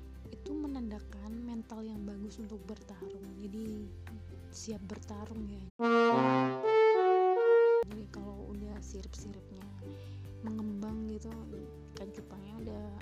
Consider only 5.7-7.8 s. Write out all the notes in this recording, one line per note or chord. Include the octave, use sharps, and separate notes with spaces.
A#3
C3
A4
F#4
A#4